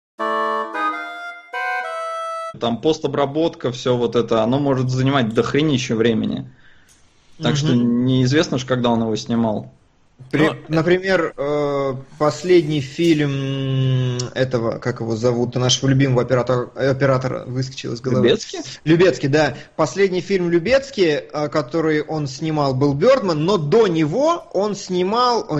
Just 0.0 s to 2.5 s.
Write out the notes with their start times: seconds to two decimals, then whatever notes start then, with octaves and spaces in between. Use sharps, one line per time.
0.19 A3 E4 D5
0.74 D#4 G#4 B4
0.93 F5
1.53 B4 C5 F#5
1.84 E5